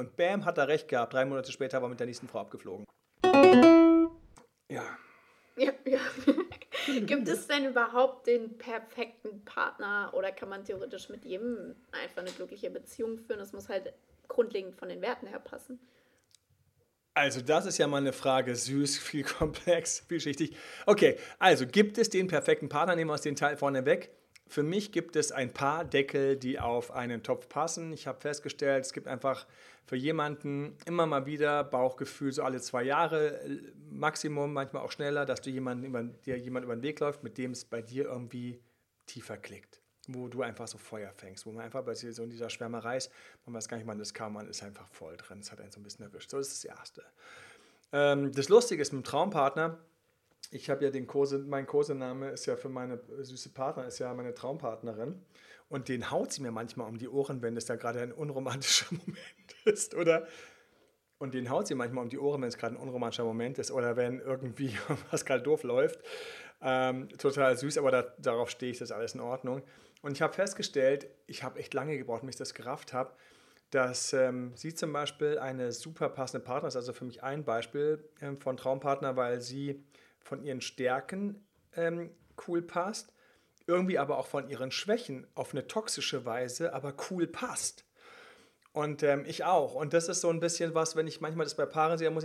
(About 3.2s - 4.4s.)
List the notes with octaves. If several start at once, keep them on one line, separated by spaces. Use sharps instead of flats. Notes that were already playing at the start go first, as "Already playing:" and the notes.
F#4
C#4
F#4
B3
E4